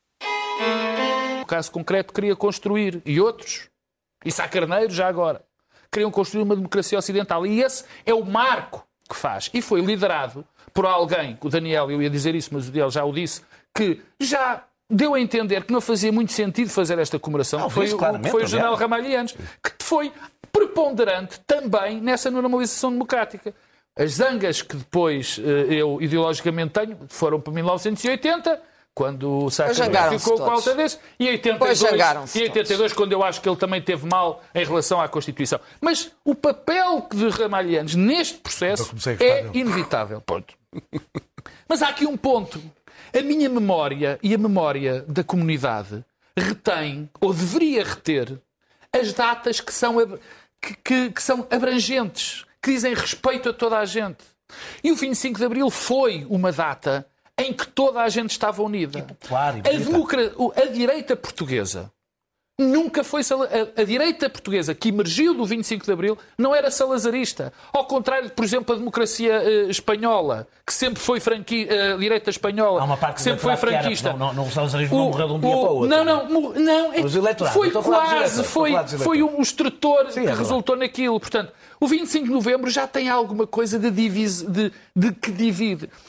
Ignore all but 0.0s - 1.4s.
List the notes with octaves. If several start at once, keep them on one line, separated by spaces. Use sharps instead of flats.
G#4 B5
A3 A#3
C4